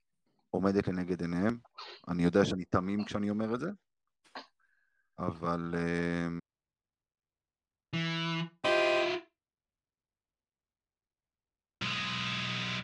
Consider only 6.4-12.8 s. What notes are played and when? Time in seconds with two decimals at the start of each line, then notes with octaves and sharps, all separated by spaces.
7.93 E3
8.65 E4 F4 G4 C5 D#5
11.82 B1 G#3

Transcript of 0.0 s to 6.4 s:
עומדת לנגד עיניהם. אני יודע שאני תמים כשאני אומר את זה, אבל